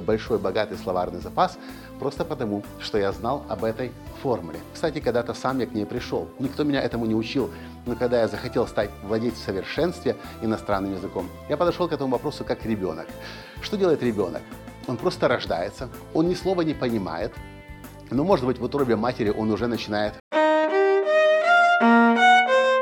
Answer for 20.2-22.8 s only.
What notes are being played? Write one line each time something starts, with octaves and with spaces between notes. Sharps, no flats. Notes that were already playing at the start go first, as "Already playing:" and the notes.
D#4
G4
D#5
F5
A#3
F#5
C5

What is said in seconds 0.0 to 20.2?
большой, богатый словарный запас, просто потому, что я знал об этой формуле. Кстати, когда-то сам я к ней пришел. Никто меня этому не учил. Но когда я захотел стать владеть в совершенстве иностранным языком, я подошел к этому вопросу как ребенок. Что делает ребенок? Он просто рождается, он ни слова не понимает, но, может быть, в утробе матери он уже начинает